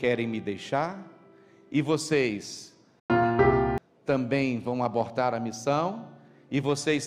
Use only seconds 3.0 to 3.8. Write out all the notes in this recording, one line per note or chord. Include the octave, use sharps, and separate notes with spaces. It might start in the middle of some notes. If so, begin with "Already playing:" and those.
A#2 F4
C2 G4